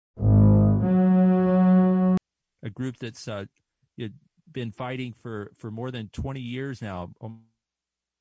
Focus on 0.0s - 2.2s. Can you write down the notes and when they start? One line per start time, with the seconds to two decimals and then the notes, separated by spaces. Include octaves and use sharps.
0.21 G#1
0.84 F#3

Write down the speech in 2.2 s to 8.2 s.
a group that's uh, been fighting for, for more than 20 years now um,